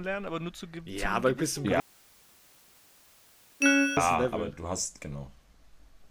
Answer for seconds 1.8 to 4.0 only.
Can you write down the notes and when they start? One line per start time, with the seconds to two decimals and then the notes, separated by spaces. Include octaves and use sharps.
3.62 C#4 F#6 E7